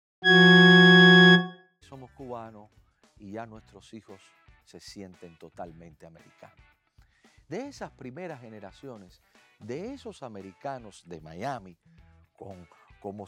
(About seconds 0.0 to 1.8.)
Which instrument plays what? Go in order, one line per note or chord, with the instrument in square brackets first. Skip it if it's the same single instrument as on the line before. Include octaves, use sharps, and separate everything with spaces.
[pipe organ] F3 F#4 G#6